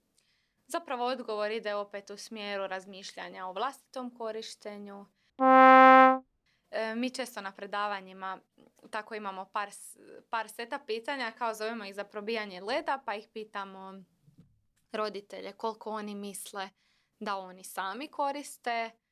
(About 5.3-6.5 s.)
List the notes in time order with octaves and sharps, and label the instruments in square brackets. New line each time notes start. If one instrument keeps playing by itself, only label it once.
[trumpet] C4